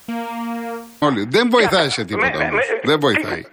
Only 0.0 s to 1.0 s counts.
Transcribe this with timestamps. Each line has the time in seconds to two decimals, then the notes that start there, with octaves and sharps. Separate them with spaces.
0.08 A#3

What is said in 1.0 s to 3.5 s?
αυτά; όλοι. Δεν Τι βοηθάει αυτά; σε τίποτα Με- όμως. με- Δεν τι- βοηθάει.